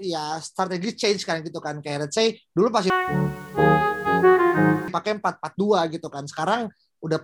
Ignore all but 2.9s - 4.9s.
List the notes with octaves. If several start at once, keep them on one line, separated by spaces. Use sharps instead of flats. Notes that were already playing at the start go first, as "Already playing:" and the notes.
Already playing: F#4
D2 D3 F#3
D#2 D#3 F#3 G#4
F#2 F3 G#4
F#4
F4
G#2 D#3 F#3 D#4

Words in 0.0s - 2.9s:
ya strategi change kan gitu kan. Kayak let's say dulu pasti